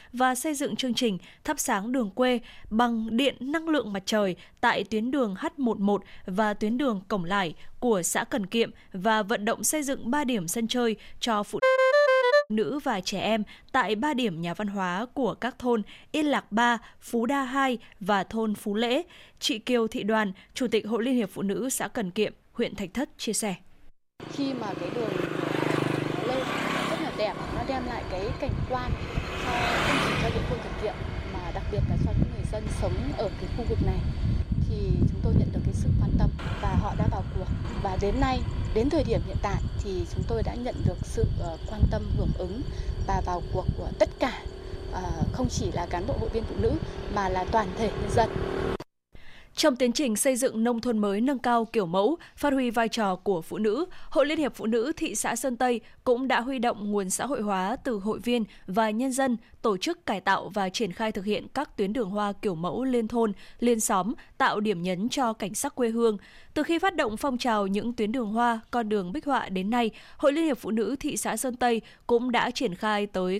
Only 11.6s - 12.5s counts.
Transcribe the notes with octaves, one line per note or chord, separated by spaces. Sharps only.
C5
C5
D5
C5
B4
D5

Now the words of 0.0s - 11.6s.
và xây dựng chương trình thắp sáng đường quê bằng điện năng lượng mặt trời tại tuyến đường H11 và tuyến đường Cổng Lải của xã Cần Kiệm và vận động xây dựng 3 điểm sân chơi cho phụ